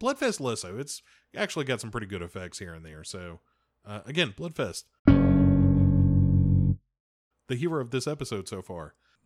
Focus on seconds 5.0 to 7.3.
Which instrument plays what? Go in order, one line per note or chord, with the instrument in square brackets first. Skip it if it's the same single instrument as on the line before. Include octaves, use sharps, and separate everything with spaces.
[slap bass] F#1 G2 C#4